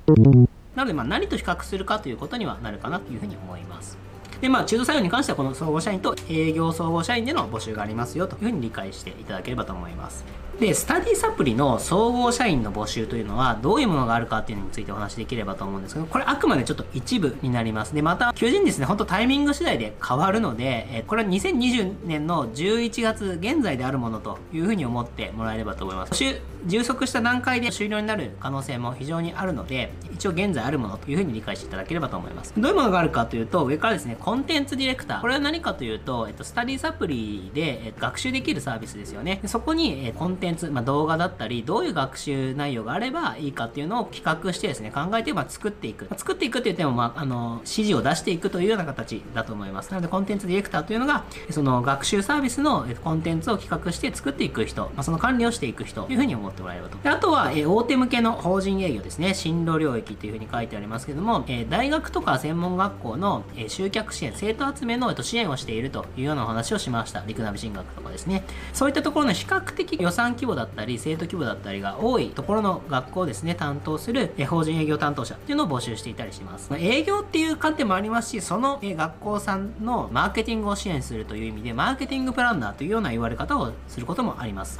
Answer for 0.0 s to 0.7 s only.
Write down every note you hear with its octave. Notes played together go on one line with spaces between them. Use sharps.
D#3
A2
C#3
B2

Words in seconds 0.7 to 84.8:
なので、まあ何と比較するかということにはなるかなというふうに思います。で、まあ、中途採用に関しては、この総合社員と営業総合社員での募集がありますよというふうに理解していただければと思います。で、スタディサプリの総合社員の募集というのはどういうものがあるかっていうのについてお話しできればと思うんですけど、これあくまでちょっと一部になります。で、また、求人ですね、ほんとタイミング次第で変わるので、えこれは2020年の11月現在であるものというふうに思ってもらえればと思います。募集、充足した段階で終了になる可能性も非常にあるので、一応現在あるものというふうに理解していただければと思います。どういうものがあるかというと、上からですね、コンテンツディレクター。これは何かというと、えっと、スタディサプリで、え学習できるサービスですよね。そこに、えコンテンツ、ンツまあ、動画だったり、どういう学習内容があればいいかっていうのを企画してですね、考えて、まあ、作っていく。まあ、作っていくって言っても、まあ、あの、指示を出していくというような形だと思います。なので、コンテンツディレクターというのが、その学習サービスのコンテンツを企画して作っていく人、まあ、その管理をしていく人というふうに思ってもらえればと。であとは、え大手向けの法人営業ですね。進路領域というふうに書いてありますけども、え大学とか専門学校の、え集客支援、生徒集めの、えっと、支援をしているというようなお話をしました。リクナビ進学とかですね。そういったところの比較的予算規模だったり、生徒規模だったりが多いところの学校ですね、担当する、え法人営業担当者っていうのを募集していたりします。営業っていう観点もありますし、その、え学校さんのマーケティングを支援するという意味で、マーケティングプランナーというような言われ方をすることもあります。